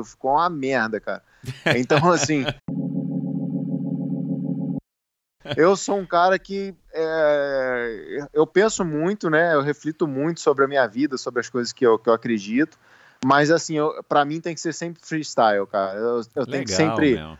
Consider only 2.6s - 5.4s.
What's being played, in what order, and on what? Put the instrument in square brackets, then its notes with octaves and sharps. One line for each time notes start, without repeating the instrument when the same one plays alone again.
[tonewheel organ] D3 F3 F#3 A3 C4 C#4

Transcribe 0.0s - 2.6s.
ficou uma merda, cara. Então, assim,